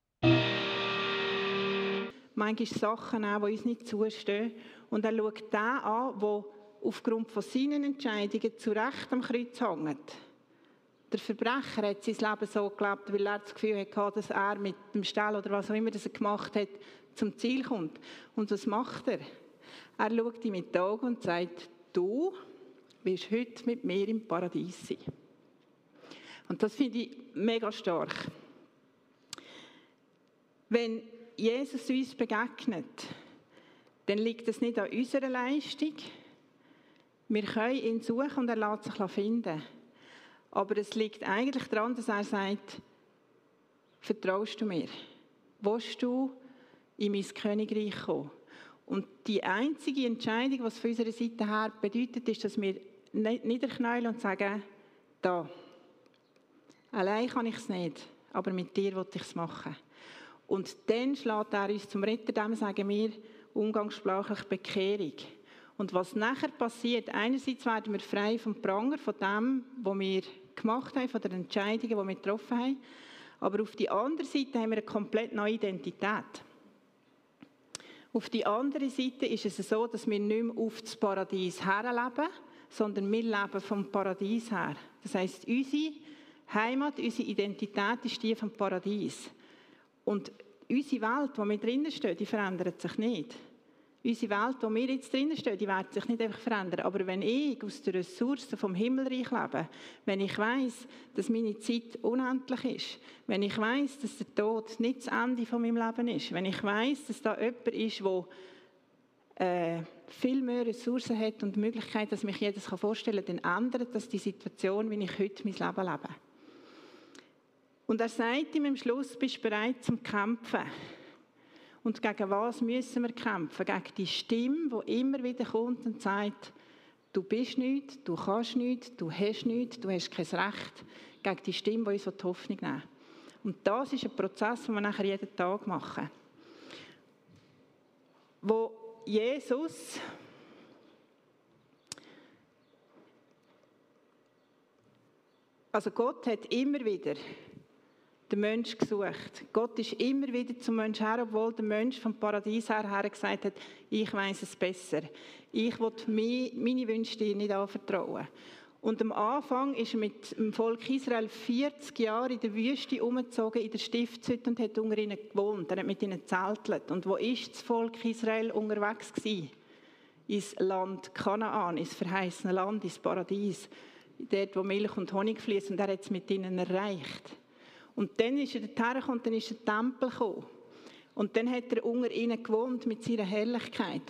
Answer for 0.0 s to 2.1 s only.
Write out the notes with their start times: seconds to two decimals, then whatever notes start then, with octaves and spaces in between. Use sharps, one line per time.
0.23 B2 G3 A#3 E4 D#5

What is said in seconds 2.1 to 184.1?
manchmal Sachen nehmen, die uns nicht zustehen. Und er schaut den an, der aufgrund von seinen Entscheidungen zu Recht am Kreuz hängt. Der Verbrecher hat sein Leben so gelebt, weil er das Gefühl hatte, dass er mit dem Stell oder was auch immer das er gemacht hat, zum Ziel kommt. Und was macht er? Er schaut ihm mit den Augen und sagt, du wirst heute mit mir im Paradies sein. Und das finde ich mega stark. Wenn Jesus uns begegnet, dann liegt es nicht an unserer Leistung. Wir können ihn suchen und er lässt sich finden. Aber es liegt eigentlich daran, dass er sagt, vertraust du mir? Willst du in mein Königreich kommen? Und die einzige Entscheidung, was von unserer Seite her bedeutet, ist, dass wir niederknäulen und sagen, da, allein kann ich es nicht, aber mit dir will ich es machen. Und dann schlägt er uns zum Retter, dem sagen wir umgangssprachlich Bekehrung. Und was nachher passiert, einerseits werden wir frei vom Pranger, von dem, was wir gemacht haben, von den Entscheidungen, die wir getroffen haben, aber auf der anderen Seite haben wir eine komplett neue Identität. Auf der anderen Seite ist es so, dass wir nicht mehr auf das Paradies herleben, sondern wir leben vom Paradies her. Das heißt, unsere Heimat, unsere Identität ist die vom Paradies. Und unsere Welt, wo wir drinnen stehen, die verändert sich nicht. Unsere Welt, wo wir jetzt drinnen stehen, die wird sich nicht einfach verändern. Aber wenn ich aus den Ressourcen vom Himmelreich lebe, wenn ich weiß, dass meine Zeit unendlich ist, wenn ich weiß, dass der Tod nicht das Ende von meinem Leben ist, wenn ich weiß, dass da jemand ist, der äh, viel mehr Ressourcen hat und Möglichkeiten, dass mich jedes vorstellen kann, dann ändert das die Situation, wie ich heute mein Leben lebe. Und er sagt ihm am Schluss, bist du bereit zum Kämpfen? Und gegen was müssen wir kämpfen? Gegen die Stimme, die immer wieder kommt und sagt, du bist nichts, du kannst nichts, du hast nichts, du hast kein Recht. Gegen die Stimme, die uns die Hoffnung nimmt. Und das ist ein Prozess, den wir nachher jeden Tag machen. Wo Jesus also Gott hat immer wieder den Mensch gesucht. Gott ist immer wieder zum Mensch her, obwohl der Mensch vom Paradies her, her gesagt hat, ich weiß es besser. Ich will meine Wünsche dir nicht anvertrauen. Und am Anfang ist er mit dem Volk Israel 40 Jahre in der Wüste umgezogen, in der Stiftshütte und hat unter ihnen gewohnt. Er hat mit ihnen zeltelt. Und wo ist das Volk Israel unterwegs gewesen? Ins Land Kanaan, ins verheißene Land, ins Paradies. Dort, wo Milch und Honig fließt. Und er hat es mit ihnen erreicht. Und dann ist er dorthin und dann ist der Tempel gekommen. Und dann hat er unter ihnen gewohnt mit seiner Herrlichkeit.